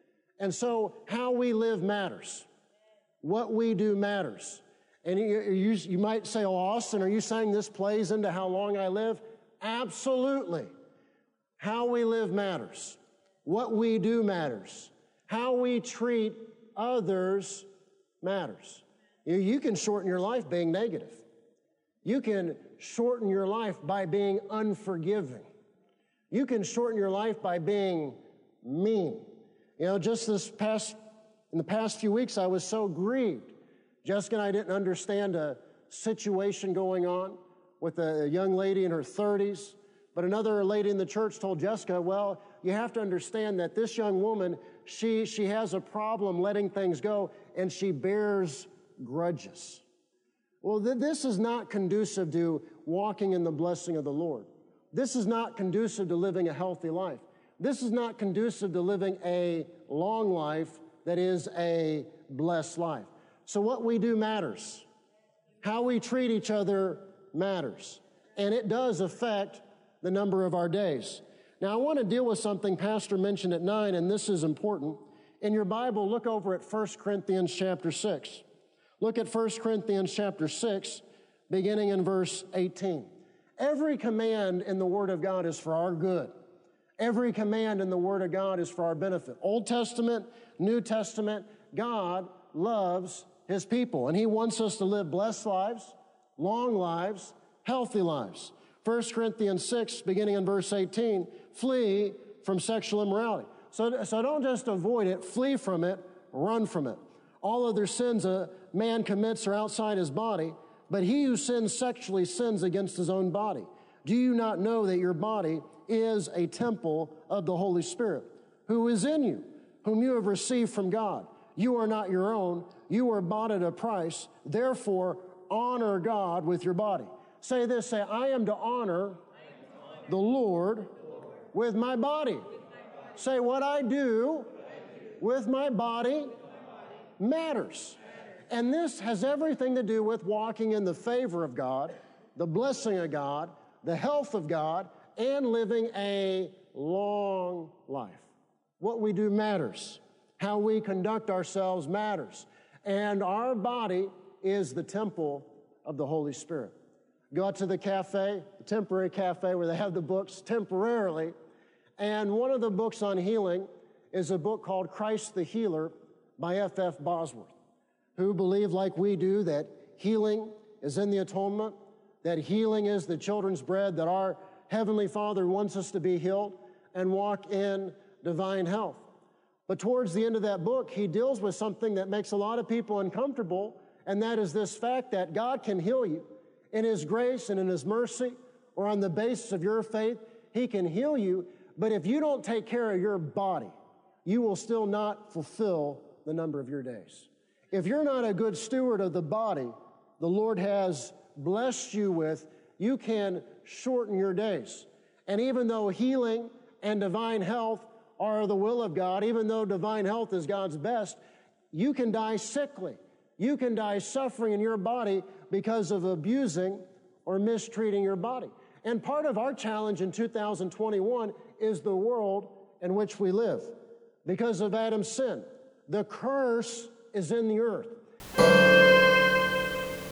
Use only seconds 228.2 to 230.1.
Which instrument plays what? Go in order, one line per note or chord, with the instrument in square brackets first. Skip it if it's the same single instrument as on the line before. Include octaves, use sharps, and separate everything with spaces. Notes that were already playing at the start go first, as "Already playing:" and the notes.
[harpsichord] F#2 D3 E3 [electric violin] C5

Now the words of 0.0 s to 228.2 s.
And so, how we live matters. What we do matters. And you, you, you might say, Oh, Austin, are you saying this plays into how long I live? Absolutely. How we live matters. What we do matters. How we treat others matters. You, you can shorten your life being negative. You can shorten your life by being unforgiving. You can shorten your life by being mean. You know, just this past, in the past few weeks, I was so grieved Jessica and I didn't understand a situation going on with a young lady in her 30s. But another lady in the church told Jessica, well, you have to understand that this young woman, she, she has a problem letting things go and she bears grudges. Well, th- this is not conducive to walking in the blessing of the Lord. This is not conducive to living a healthy life. This is not conducive to living a long life that is a blessed life. So what we do matters. How we treat each other matters. And it does affect the number of our days. Now, I want to deal with something Pastor mentioned at 9, and this is important. In your Bible, look over at 1 Corinthians chapter 6. Look at 1 Corinthians chapter 6, beginning in verse 18. Every command in the Word of God is for our good. Every command in the Word of God is for our benefit. Old Testament, New Testament, God loves his people. And he wants us to live blessed lives, long lives, healthy lives. 1 Corinthians 6, beginning in verse 18, flee from sexual immorality. So, so don't just avoid it, flee from it, run from it. All other sins a man commits are outside his body, but he who sins sexually sins against his own body. Do you not know that your body is a temple of the Holy Spirit, who is in you, whom you have received from God? You are not your own. You were bought at a price. Therefore, honor God with your body. Say this, say, I am to honor the Lord with my body. Say, what I do with my body matters. And this has everything to do with walking in the favor of God, the blessing of God, the health of God, and living a long life. What we do matters. How we conduct ourselves matters. And our body is the temple of the Holy Spirit. Go out to the cafe, the temporary cafe where they have the books temporarily. And one of the books on healing is a book called Christ the Healer by F.F. F. Bosworth, who believe, like we do, that healing is in the atonement, that healing is the children's bread, that our Heavenly Father wants us to be healed and walk in divine health. But towards the end of that book, he deals with something that makes a lot of people uncomfortable, and that is this fact that God can heal you in His grace and in His mercy, or on the basis of your faith, He can heal you. But if you don't take care of your body, you will still not fulfill the number of your days. If you're not a good steward of the body the Lord has blessed you with, you can shorten your days. And even though healing and divine health are the will of God, even though divine health is God's best, you can die sickly. You can die suffering in your body because of abusing or mistreating your body. And part of our challenge in 2021 is the world in which we live because of Adam's sin. The curse is in the earth.